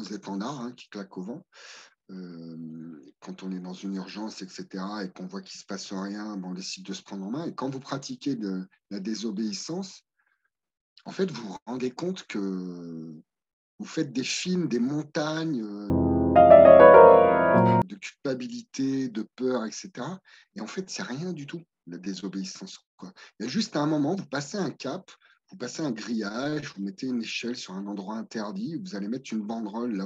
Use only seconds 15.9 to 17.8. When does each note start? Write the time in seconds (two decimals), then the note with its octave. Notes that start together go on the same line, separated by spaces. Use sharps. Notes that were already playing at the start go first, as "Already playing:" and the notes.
Already playing: F2 C3 E3 G#3
16.36 D#5 F5
16.50 D5 E5
16.65 C#5 D#5
16.80 B4 C#5
16.94 A#4 C5
17.54 A#2 F#3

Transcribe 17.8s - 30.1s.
de culpabilité, de peur, etc. Et en fait, c'est rien du tout, la désobéissance. Il y a juste un moment, vous passez un cap, vous passez un grillage, vous mettez une échelle sur un endroit interdit, vous allez mettre une banderole là